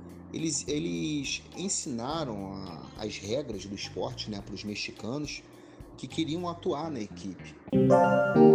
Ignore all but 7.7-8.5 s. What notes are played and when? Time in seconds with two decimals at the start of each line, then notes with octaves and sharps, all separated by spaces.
7.73 C3 G3 C4
7.90 C5 D5 F5 A5
8.04 F6
8.35 D#3 A#3 G4 A#4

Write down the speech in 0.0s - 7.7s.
eles, eles ensinaram a, as regras do esporte né, para os mexicanos que queriam atuar na equipe.